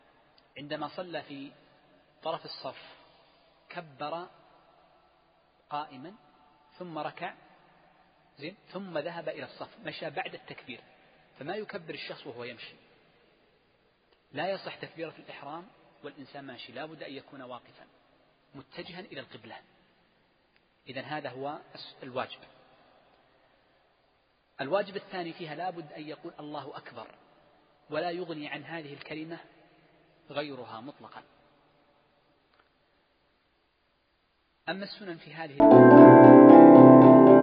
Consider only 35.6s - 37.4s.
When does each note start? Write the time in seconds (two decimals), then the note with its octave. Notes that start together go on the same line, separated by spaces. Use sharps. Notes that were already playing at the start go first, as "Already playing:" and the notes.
Already playing: A3 D4 E4
35.71 B2 C4
35.91 D4
35.97 C3 E4
36.24 C3
36.49 E3 F4
36.75 C3
37.01 C3
37.27 G3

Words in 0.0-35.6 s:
عندما صلى في طرف الصف كبر قائما ثم ركع زين ثم ذهب إلى الصف مشى بعد التكبير فما يكبر الشخص وهو يمشي. لا يصح تكبيرة الإحرام والإنسان ماشي لا بد أن يكون واقفا متجها إلى القبلة. إذا هذا هو الواجب. الواجب الثاني فيها لا بد أن يقول الله أكبر. ولا يغني عن هذه الكلمة غيرها مطلقا. أما السنن في هذه